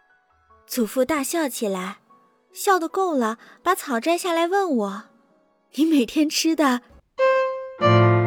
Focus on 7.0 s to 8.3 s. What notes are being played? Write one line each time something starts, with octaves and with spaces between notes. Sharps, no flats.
C5
A2 F3 D5